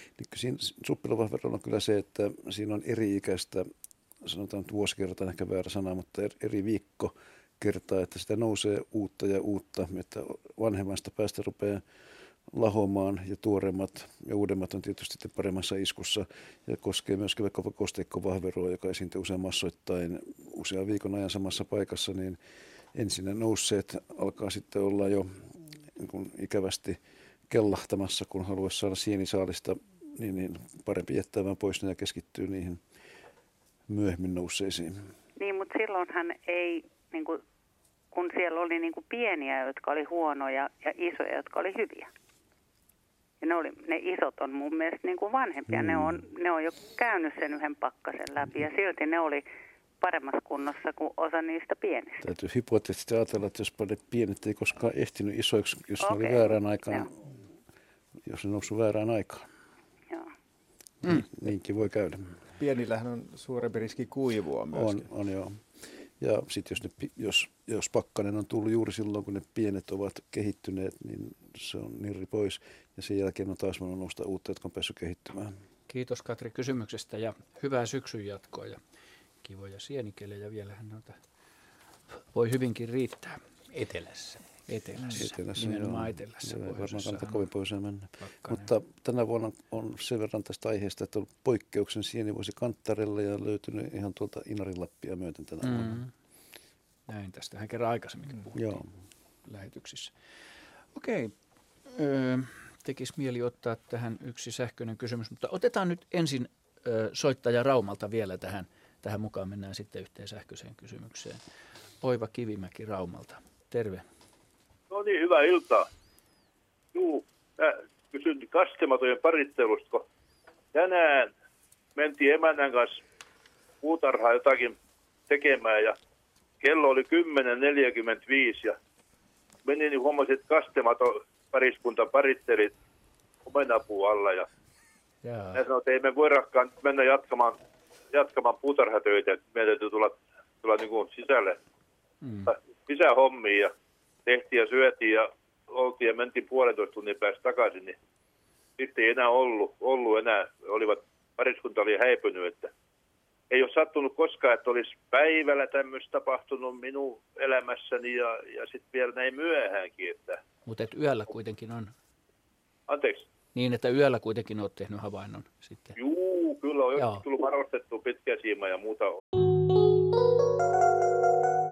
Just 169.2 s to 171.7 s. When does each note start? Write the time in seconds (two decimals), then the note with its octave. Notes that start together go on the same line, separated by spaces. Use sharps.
169.33 G#2 D#3 F#4
169.69 F#4
169.76 G#4
170.13 A#4
170.17 B4
170.39 C#5
170.59 F5
170.73 F#5
170.81 F5
171.02 F5
171.23 F5
171.43 F#5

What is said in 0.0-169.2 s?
Niin siinä suppiluvahverolla on kyllä se, että siinä on eri-ikäistä, sanotaan nyt vuosikerta ehkä väärä sana, mutta er- eri viikko kertaa, että sitä nousee uutta ja uutta, että vanhemmasta päästä rupeaa lahomaan ja tuoreimmat ja uudemmat on tietysti paremmassa iskussa. Ja koskee myöskin vaikka kosteikkovahveroa, joka esiintyy usein massoittain usean viikon ajan samassa paikassa, niin ensin ne nousseet alkaa sitten olla jo niin ikävästi kellahtamassa, kun haluaisi saada sienisaalista, niin, niin parempi jättää vaan pois ne ja keskittyy niihin myöhemmin nousseisiin. Niin, mutta silloinhan ei, niin kuin, kun siellä oli niin kuin pieniä, jotka oli huonoja ja isoja, jotka oli hyviä. Ja ne, oli, ne isot on mun mielestä niin kuin vanhempia. Mm. Ne, on, ne on jo käynyt sen yhden pakkasen läpi ja silti ne oli paremmassa kunnossa kuin osa niistä pienistä. Täytyy hypoteettisesti ajatella, että jos ne pienet ei koskaan ehtinyt isoiksi, jos okay. ne oli väärään aikaan, jos ne noussut väärään aikaan. Joo. Mm. Niinkin voi käydä. Pienillähän on suurempi riski kuivua myöskin. On, on joo. Ja sitten jos, ne jos, jos pakkanen on tullut juuri silloin, kun ne pienet ovat kehittyneet, niin se on nirri pois. Ja sen jälkeen on taas voinut nousta uutta, jotka on päässyt kehittymään. Kiitos Katri kysymyksestä ja hyvää syksyn jatkoa ja kivoja sienikelejä. Vielähän noita voi hyvinkin riittää. Etelässä. Etelässä, Etelässä nimenomaan joo. etelässä. Joo, ei varmaan kannata kovin pohjoiseen mennä. pakkanen. Mutta tänä vuonna on sen verran tästä aiheesta, että on poikkeuksen sienivuosi Kanttarella ja löytynyt ihan tuolta Inarin Lappia myöten tänä mm. vuonna. Mm. Näin, tästähän kerran aikaisemminkin puhuttiin Joo. lähetyksissä. Okei, öö, tekisi mieli ottaa tähän yksi sähköinen kysymys, mutta otetaan nyt ensin ö, soittaja Raumalta vielä tähän, tähän mukaan. Mennään sitten yhteen sähköiseen kysymykseen. Oiva Kivimäki Raumalta. Terve. No niin, hyvää iltaa. Juu, mä kysyn kastematojen parittelusta, kun tänään mentiin emännän kanssa puutarhaa jotakin tekemään ja kello oli 10.45 ja menin niin huomasin, että kastemato pariskunta paritteli omenapuu alla ja Jaa. ne sanoi, että ei me voidakaan mennä jatkamaan, jatkamaan puutarhatöitä, että meidän täytyy tulla, tulla niin kuin sisälle Mm. lisää hommia ja tehtiin ja syötiin ja oltiin ja mentiin puolentoista tunnin päästä takaisin, niin sitten ei enää ollut, ollut enää, olivat, pariskunta oli häipynyt, että ei ole sattunut koskaan, että olisi päivällä tämmöistä tapahtunut minun elämässäni ja, ja sitten vielä näin myöhäänkin, että Mutta et yöllä kuitenkin on, anteeksi, niin että yöllä kuitenkin olet tehnyt havainnon sitten. juu, kyllä on Joo. tullut varustettua pitkä siima ja muuta